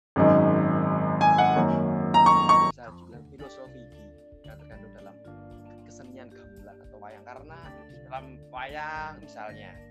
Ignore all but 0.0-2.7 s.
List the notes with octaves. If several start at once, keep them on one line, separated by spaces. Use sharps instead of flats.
G#1 F#2 D#3 G#3
G#5
F#5
F#2 D#3 A#3 C#4
A#5
C#6
C#6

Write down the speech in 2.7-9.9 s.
bisa dibilang filosofi yang terkandung dalam kesenian gamelan atau wayang karena dalam wayang misalnya